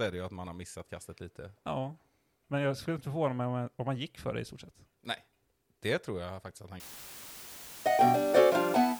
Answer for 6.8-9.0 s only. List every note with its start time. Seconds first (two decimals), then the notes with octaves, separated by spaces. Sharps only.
7.86 D#5 F#5
7.99 G2 B2 G5
8.14 G3 D4
8.34 C#4 F#4 A4 C5 D5 F#5
8.52 F3 G3 D4 F4
8.74 B3 E4 F#5 A5